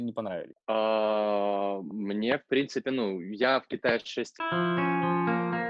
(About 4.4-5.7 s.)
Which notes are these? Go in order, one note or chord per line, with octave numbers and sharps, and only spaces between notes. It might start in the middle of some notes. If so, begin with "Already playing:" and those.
Already playing: E4
F3
C#4
F3
A#3
A#3